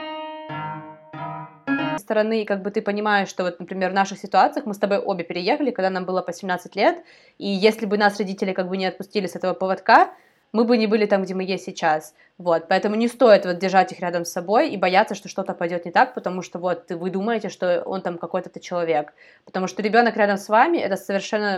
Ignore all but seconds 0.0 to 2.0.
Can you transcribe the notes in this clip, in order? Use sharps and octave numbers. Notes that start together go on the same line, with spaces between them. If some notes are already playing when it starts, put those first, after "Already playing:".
Already playing: D#4
G#2 D#3
G2 D#3
C#4
D#3 D#4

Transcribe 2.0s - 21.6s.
стороны, как бы ты понимаешь, что вот, например, в наших ситуациях мы с тобой обе переехали, когда нам было по 17 лет, и если бы нас родители как бы не отпустили с этого поводка, мы бы не были там, где мы есть сейчас. Вот, поэтому не стоит вот держать их рядом с собой и бояться, что что-то пойдет не так, потому что вот вы думаете, что он там какой-то человек. Потому что ребенок рядом с вами это совершенно